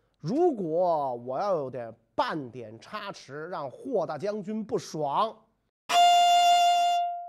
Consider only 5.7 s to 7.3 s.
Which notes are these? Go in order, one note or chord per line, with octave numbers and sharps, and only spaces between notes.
F5